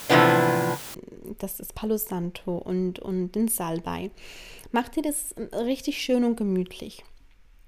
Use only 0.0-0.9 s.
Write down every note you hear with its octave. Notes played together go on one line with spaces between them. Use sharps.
A2 C3 E3 F3 B3 D4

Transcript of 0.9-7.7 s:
das ist Palo Santo und, und den Salbei. Mach dir das richtig schön und gemütlich.